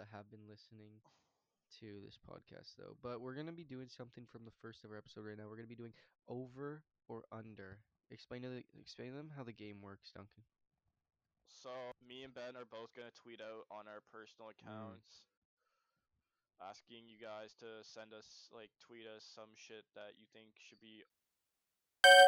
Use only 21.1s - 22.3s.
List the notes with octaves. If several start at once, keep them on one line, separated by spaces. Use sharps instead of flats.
C#5 F#5 G6